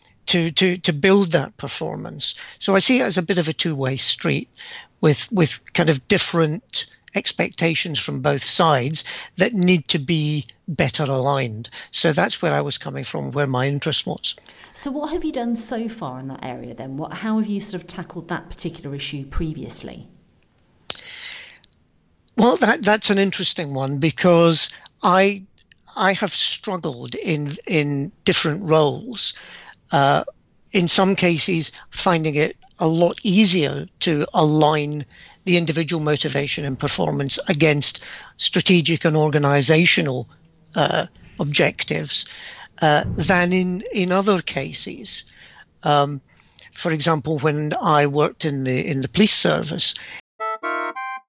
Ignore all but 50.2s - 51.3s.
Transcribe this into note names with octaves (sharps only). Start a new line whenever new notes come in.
A4 E5
D#4 F4 A#4 E5 C#6
G5 C6